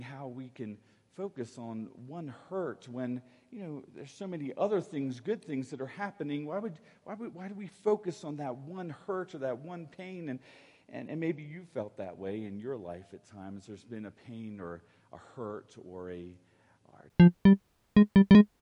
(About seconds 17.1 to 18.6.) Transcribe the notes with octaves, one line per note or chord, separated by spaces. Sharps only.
F3
G3
G#3
G3
G3
G#3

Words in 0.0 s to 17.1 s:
how we can focus on one hurt when you know there's so many other things good things that are happening? Why would why, would, why do we focus on that one hurt or that one pain? And, and and maybe you felt that way in your life at times. There's been a pain or a hurt or a or